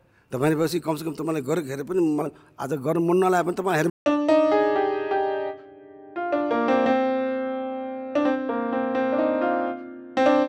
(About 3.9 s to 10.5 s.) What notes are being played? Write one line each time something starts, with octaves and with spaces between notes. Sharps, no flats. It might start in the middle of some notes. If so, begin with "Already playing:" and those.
D4
D#4
G#4
G4
G4
F4
D4
A#3
C4
C4
D4
C4
A#3
C4
C4
D4
D#4
F4
C4
D4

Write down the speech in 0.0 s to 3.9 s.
तपाईँले पछि कमसेकम तपाईँलाई गरेको हेरेर पनि मलाई आज गर्नु मन नलाए पनि तपाईँ हेरेर